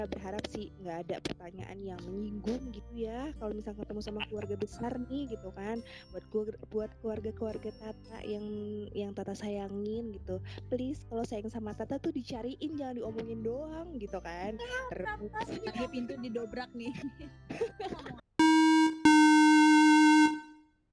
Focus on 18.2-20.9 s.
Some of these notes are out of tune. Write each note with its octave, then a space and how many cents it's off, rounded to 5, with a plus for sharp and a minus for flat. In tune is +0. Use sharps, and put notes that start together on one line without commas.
D#4 +35
D#4 -25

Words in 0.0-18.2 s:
berharap sih nggak ada pertanyaan yang menyinggung gitu ya. Kalau misalnya ketemu sama keluarga besar nih gitu kan, buat keluarga buat keluarga-keluarga Tata yang yang Tata sayangin gitu. Please kalau sayang sama Tata tuh dicariin jangan diomongin doang gitu kan. Terus Dia pintu didobrak nih. Ngomong